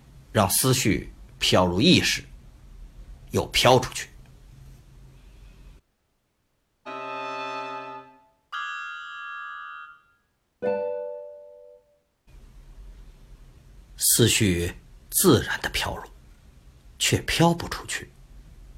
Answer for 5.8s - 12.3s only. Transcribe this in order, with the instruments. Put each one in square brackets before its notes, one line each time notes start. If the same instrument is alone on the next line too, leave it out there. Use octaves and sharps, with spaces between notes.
[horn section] C3 C#4 D#5 E5 A5
[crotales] D6 D#6 F6 F#6 G#6 G7
[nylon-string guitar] B4 D5 F5 A5